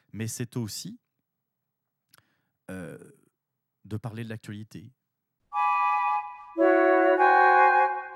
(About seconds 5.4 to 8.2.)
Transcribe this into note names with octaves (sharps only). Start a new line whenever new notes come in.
G#5 B5 D6
E4 F#4 C#5
F#4 C5 G5 G#5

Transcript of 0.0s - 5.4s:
mais c'est aussi de parler de l'actualité,